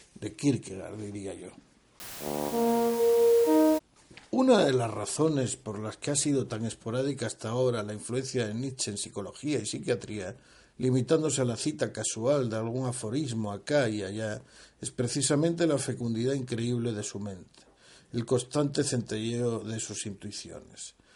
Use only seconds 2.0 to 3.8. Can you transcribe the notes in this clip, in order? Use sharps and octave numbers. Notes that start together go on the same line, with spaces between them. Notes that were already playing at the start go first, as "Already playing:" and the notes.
D2
A#3
A#4
D#4